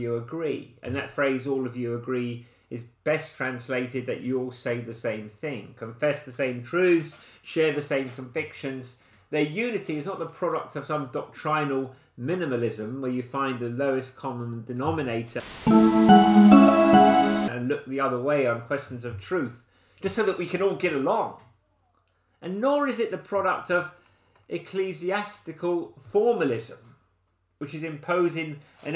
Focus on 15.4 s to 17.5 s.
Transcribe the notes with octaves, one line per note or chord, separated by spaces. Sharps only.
A3 E4
G#3 F#5
C#4 E4 E5
E5
G#3 F#5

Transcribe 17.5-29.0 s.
and look the other way on questions of truth, just so that we can all get along. And nor is it the product of ecclesiastical formalism, which is imposing an